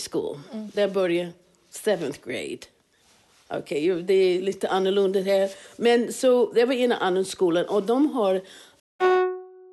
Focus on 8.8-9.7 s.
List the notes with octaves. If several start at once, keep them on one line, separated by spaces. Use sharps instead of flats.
F#4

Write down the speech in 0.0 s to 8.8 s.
school. Det börjar seventh grade. Okej, ju, det är lite annorlunda här. Men så, det var en annan skola och de har